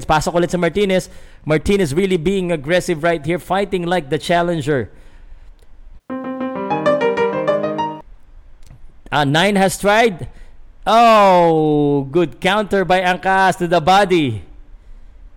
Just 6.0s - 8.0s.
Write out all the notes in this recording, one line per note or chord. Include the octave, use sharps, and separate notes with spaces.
C4
C4
C4
G3
D#3 G#5
C4 D5
G3 A#4
G3 A#4
D#3 C5
G#3 D5
D#3 D#5
A#5